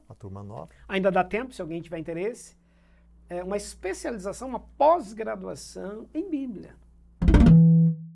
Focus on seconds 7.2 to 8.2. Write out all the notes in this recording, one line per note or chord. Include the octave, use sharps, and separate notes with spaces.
F3
E4
D4
A#3
E3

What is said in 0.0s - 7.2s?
Uma turma nova. Ainda dá tempo, se alguém tiver interesse. É uma especialização, uma pós-graduação em Bíblia,